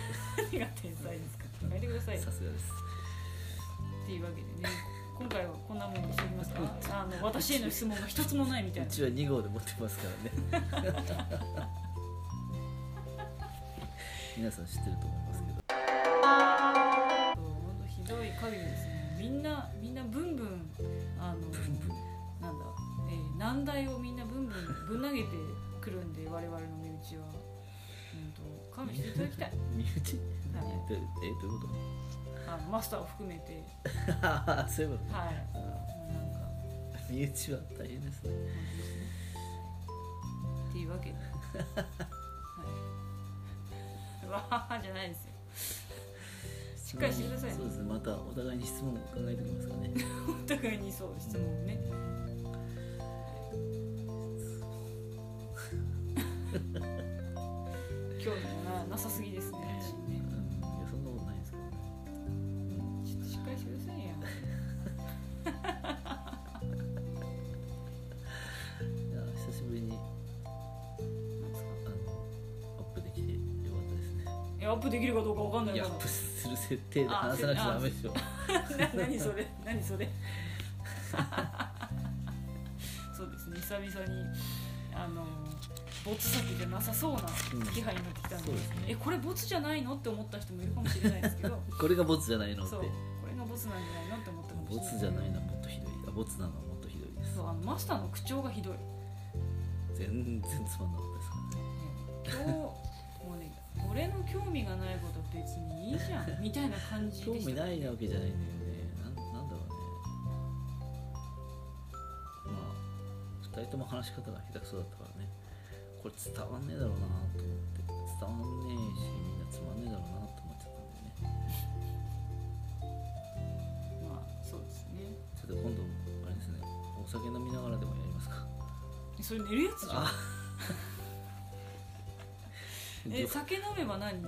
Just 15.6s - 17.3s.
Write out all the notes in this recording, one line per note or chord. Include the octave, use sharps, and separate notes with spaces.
C3
C3
E3
C#4
F#3
C#4
C4
C4
E4